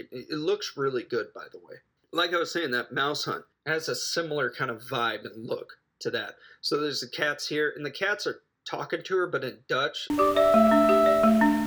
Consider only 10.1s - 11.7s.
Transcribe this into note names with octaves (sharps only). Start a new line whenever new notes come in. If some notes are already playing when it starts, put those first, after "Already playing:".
Already playing: D4
G4 D5
D5 E5
A3
D4
G4
D5
A3
D4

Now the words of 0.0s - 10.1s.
It, looks really good, by the way. Like I was saying, that mouse hunt has a similar kind of vibe and look to that. So there's the cats here, and the cats are talking to her, but in Dutch,